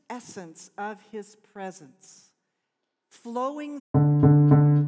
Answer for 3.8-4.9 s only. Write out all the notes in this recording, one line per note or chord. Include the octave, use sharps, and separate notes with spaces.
D3
D3
D3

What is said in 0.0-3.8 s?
essence of His presence flowing